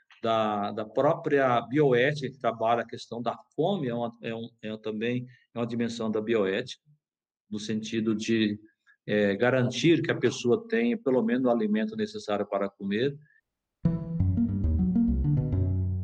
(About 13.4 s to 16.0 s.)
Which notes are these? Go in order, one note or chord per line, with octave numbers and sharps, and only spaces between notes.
E3
F#2
A#3
G2
D#2
F#3
A#3
C2
D3
B2
F#2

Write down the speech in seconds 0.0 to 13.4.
da, da própria bioética, que trabalha a questão da fome, é, uma, é, um, é também é uma dimensão da bioética, no sentido de é, garantir que a pessoa tenha pelo menos o alimento necessário para comer,